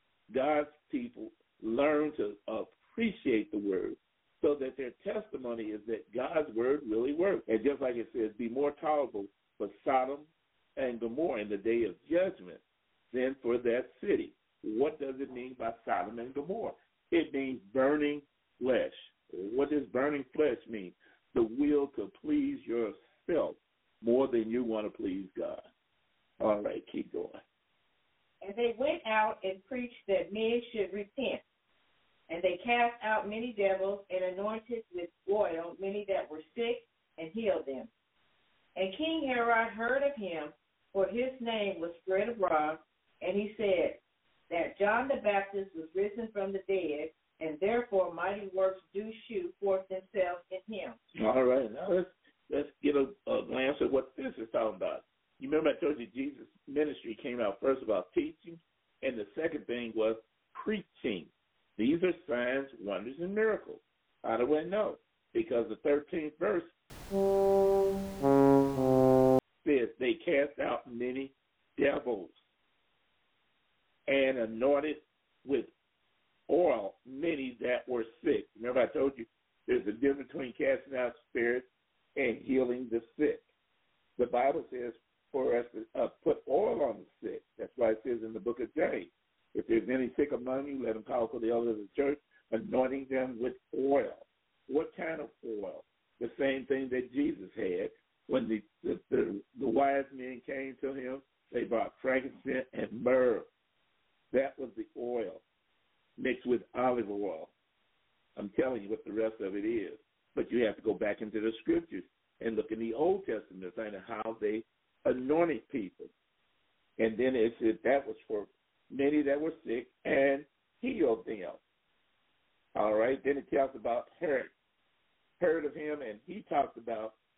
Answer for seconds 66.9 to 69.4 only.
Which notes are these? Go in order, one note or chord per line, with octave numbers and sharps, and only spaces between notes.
G3
C#3
C3